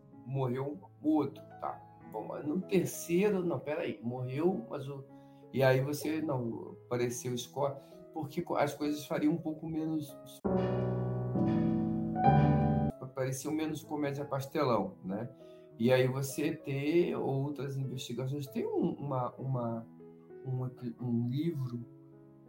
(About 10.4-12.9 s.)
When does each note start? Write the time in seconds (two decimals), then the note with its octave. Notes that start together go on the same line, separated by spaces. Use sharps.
10.44 B1 B2 G3 B3
11.35 A1 G2 E3 B3
12.16 F#5
12.24 E1 D2 D3 G3 B3 G5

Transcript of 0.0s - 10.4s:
morreu outro, tá. Bom, no terceiro, não, peraí, morreu, mas o. E aí você, não, apareceu o score, porque as coisas fariam um pouco menos,